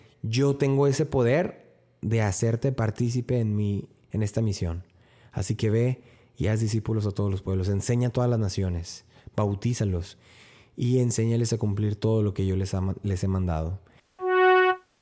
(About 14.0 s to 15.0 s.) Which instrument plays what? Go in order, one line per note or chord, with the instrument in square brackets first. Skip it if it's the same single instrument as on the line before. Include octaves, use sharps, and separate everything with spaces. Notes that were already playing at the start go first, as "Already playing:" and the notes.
[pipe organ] F#4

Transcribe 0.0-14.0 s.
yo tengo ese poder de hacerte partícipe en mi, en esta misión. Así que ve y haz discípulos a todos los pueblos, enseña a todas las naciones, bautízalos y enséñales a cumplir todo lo que yo les he mandado.